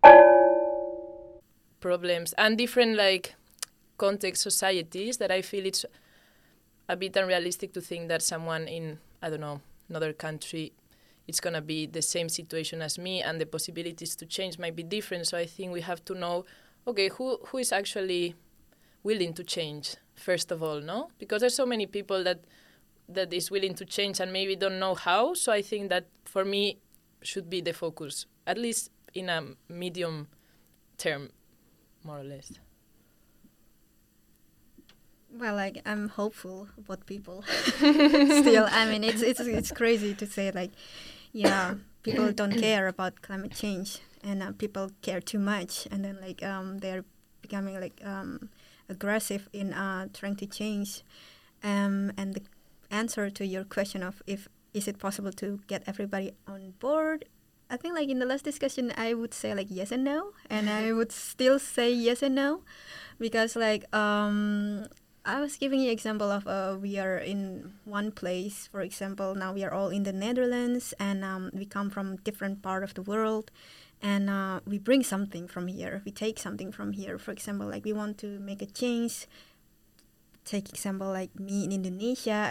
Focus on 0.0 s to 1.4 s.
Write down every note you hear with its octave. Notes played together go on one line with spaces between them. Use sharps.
E4 F4 C#5 D5 G#5 A5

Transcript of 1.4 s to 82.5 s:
problems and different like context societies that i feel it's a bit unrealistic to think that someone in I don't know another country it's going to be the same situation as me and the possibilities to change might be different. So i think we have to know okay who who is actually willing to change first of all no? Because there's so many people that that is willing to change and maybe don't know how. So i think that for me should be the focus at least in a medium term more or less well, like I'm hopeful about people. Still, I mean, it's it's it's crazy to say like, yeah, people don't care about climate change, and uh, people care too much, and then like um, they're becoming like um, aggressive in uh, trying to change. Um, and the answer to your question of if is it possible to get everybody on board, I think like in the last discussion, I would say like yes and no, and I would still say yes and no, because like um, I was giving you example of uh, we are in one place. For example, now we are all in the Netherlands, and um, we come from different part of the world, and uh, we bring something from here. We take something from here. For example, like we want to make a change. Take example like me in Indonesia.